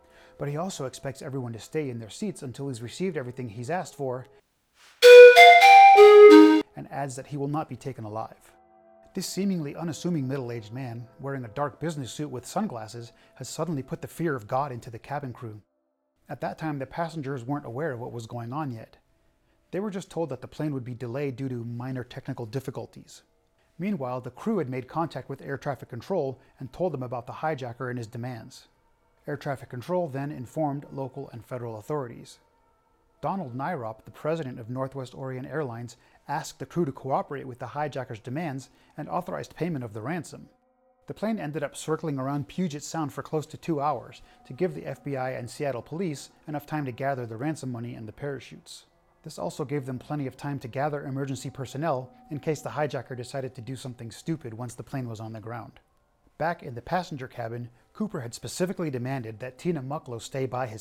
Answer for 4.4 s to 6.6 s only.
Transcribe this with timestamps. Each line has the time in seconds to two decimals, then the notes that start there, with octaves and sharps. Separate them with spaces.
5.03 B4
5.36 F5
5.61 G5
5.96 G#4
6.30 D#4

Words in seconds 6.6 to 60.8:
and adds that he will not be taken alive. This seemingly unassuming middle aged man, wearing a dark business suit with sunglasses, has suddenly put the fear of God into the cabin crew. At that time, the passengers weren't aware of what was going on yet. They were just told that the plane would be delayed due to minor technical difficulties. Meanwhile, the crew had made contact with air traffic control and told them about the hijacker and his demands. Air traffic control then informed local and federal authorities. Donald Nyrop, the president of Northwest Orient Airlines, asked the crew to cooperate with the hijacker's demands and authorized payment of the ransom. The plane ended up circling around Puget Sound for close to two hours to give the FBI and Seattle police enough time to gather the ransom money and the parachutes. This also gave them plenty of time to gather emergency personnel in case the hijacker decided to do something stupid once the plane was on the ground. Back in the passenger cabin, Cooper had specifically demanded that Tina Mucklow stay by his